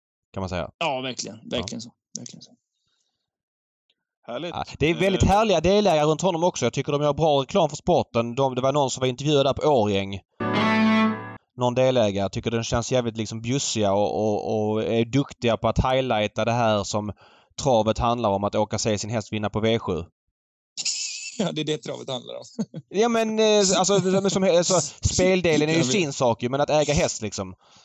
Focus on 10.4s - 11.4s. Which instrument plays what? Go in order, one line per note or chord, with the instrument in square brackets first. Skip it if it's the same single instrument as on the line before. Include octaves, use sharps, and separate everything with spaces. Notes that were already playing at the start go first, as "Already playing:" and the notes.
Already playing: [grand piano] A2 F#3 B3 D4
[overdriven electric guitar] G#3
A3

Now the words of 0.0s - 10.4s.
Kan man säga. Ja, verkligen. Verkligen så. Verkligen så. Härligt. Ja, det är väldigt Eh, härliga delägare runt honom också. Jag tycker de gör bra reklam för sporten. De, det var någon som var intervjuad där på Årgäng.